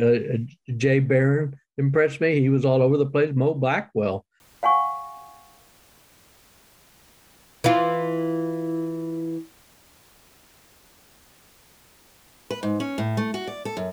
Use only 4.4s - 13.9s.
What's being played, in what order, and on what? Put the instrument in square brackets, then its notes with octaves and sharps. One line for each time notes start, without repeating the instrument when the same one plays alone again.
[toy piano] F5 F#5 G#5 C#6
[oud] E3 F4
[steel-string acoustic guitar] B4
G#2
C#4
A2
A3
F#4
D5
A4
F#2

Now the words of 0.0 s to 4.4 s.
Uh, uh Jay Barron impressed me. He was all over the place. Mo Blackwell